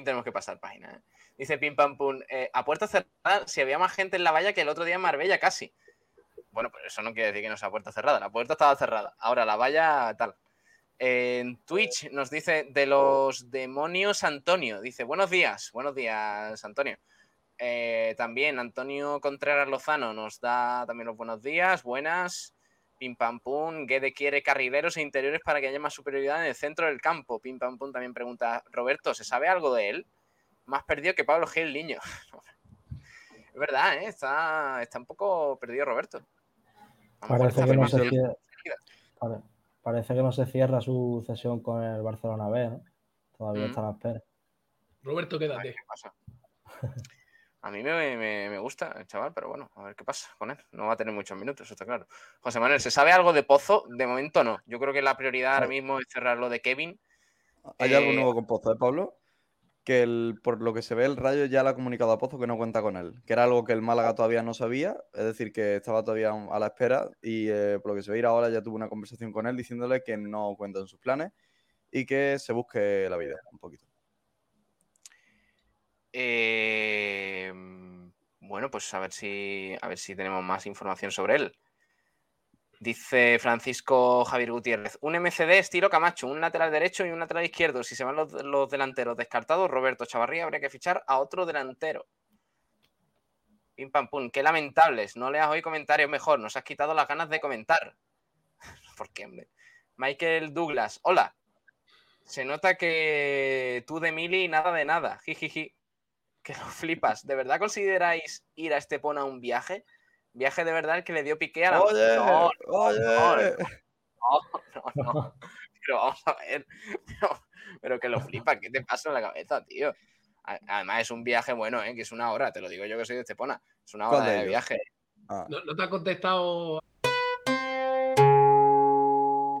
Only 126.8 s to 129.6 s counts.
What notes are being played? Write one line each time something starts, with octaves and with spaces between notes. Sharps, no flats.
B4
C4
C#3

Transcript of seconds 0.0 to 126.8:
tenemos que pasar página. ¿eh? Dice Pim Pam Pum, eh, a puerta cerrada, si había más gente en la valla que el otro día en Marbella casi. Bueno, pues eso no quiere decir que no sea puerta cerrada, la puerta estaba cerrada. Ahora la valla tal. En Twitch nos dice de los demonios Antonio. Dice, buenos días, buenos días, Antonio. Eh, también Antonio Contreras Lozano nos da también los buenos días, buenas. Pim pam pum, Guede quiere carrileros e interiores para que haya más superioridad en el centro del campo. Pim pam pum también pregunta, Roberto, ¿se sabe algo de él? Más perdido que Pablo Gil Niño. es verdad, ¿eh? está, está un poco perdido Roberto. Parece que, no se cierra, parece que no se cierra su cesión con el Barcelona B, Todavía mm. está a la espera. Roberto, quédate. ¿qué pasa? A mí me, gusta el chaval, pero bueno, a ver qué pasa con él. No va a tener muchos minutos, eso está claro. José Manuel, ¿se sabe algo de Pozo? De momento no. Yo creo que la prioridad ahora mismo es cerrar lo de Kevin. ¿Hay algo eh, nuevo con Pozo, eh, Pablo? Que el, por lo que se ve, el Rayo ya le ha comunicado a Pozo que no cuenta con él. Que era algo que el Málaga todavía no sabía, es decir, que estaba todavía a la espera. Y eh, por lo que se ve ahora ya tuvo una conversación con él diciéndole que no cuenta en sus planes y que se busque la vida un poquito. Eh, bueno, pues a ver si a ver si tenemos más información sobre él. Dice Francisco Javier Gutiérrez, un MCD estilo Camacho, un lateral derecho y un lateral izquierdo. Si se van los, delanteros descartados, Roberto Chavarría habría que fichar a otro delantero. Pim pam pum. Qué lamentables. No leas hoy comentarios mejor. Nos has quitado las ganas de comentar. ¿Por qué, hombre? Michael Douglas. Hola. Se nota que tú de Mili nada de nada. Jijiji. Que lo flipas. ¿De verdad consideráis ir a Estepona a un viaje? Viaje de verdad el que le dio pique a la. Oye, no, oye. no, no, no. Pero vamos a ver. Pero, pero que lo flipa. ¿Qué te pasa en la cabeza, tío? Además, es un viaje bueno, ¿eh? que es una hora. Te lo digo yo que soy de Estepona. Es una hora ¿Cuál de viaje. Ah, ¿No, no te ha contestado